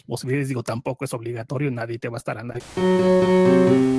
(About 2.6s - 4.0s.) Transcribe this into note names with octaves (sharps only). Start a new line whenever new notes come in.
F#3
F#3
F#3
C3
C3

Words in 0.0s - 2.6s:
posibilidades. Digo, tampoco es obligatorio, nadie te va a estar